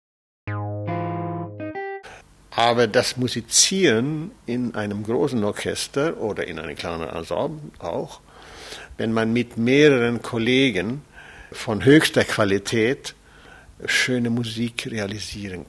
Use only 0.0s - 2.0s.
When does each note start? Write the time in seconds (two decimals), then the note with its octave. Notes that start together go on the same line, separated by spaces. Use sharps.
0.47 G#2
0.88 E3 F4
1.60 D#4
1.75 G4